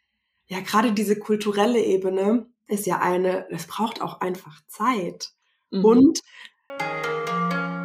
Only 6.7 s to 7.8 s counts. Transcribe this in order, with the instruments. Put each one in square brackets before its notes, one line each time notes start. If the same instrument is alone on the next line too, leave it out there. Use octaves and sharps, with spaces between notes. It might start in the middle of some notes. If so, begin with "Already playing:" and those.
Already playing: [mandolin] C#4
[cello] D#3 [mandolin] G#4
[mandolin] A#3
[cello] F3 [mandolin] A#3
[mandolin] C#4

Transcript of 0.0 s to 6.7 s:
Ja, gerade diese kulturelle Ebene ist ja eine, es braucht auch einfach Zeit. Mhm. Und